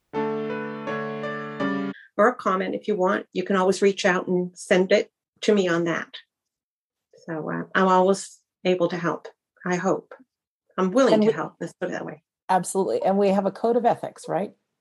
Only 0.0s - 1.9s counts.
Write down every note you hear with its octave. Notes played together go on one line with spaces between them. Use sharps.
D3 A3 D4 A4
B4
D3 A3 D4 C#5
D5
C#3 G3 C#4 D5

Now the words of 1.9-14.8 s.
or a comment, if you want, you can always reach out and send it to me on that. So uh, I'm always able to help, I hope. I'm willing and to we, help. Let's put it that way. Absolutely. And we have a code of ethics, right?